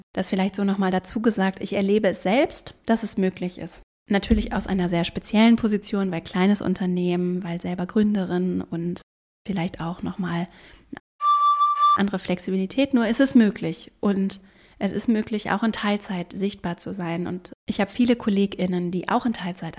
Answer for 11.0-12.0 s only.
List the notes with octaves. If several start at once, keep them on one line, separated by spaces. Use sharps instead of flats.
D6
D6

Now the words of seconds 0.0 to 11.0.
das vielleicht so nochmal dazu gesagt, ich erlebe es selbst, dass es möglich ist. Natürlich aus einer sehr speziellen Position, weil kleines Unternehmen, weil selber Gründerin und vielleicht auch nochmal eine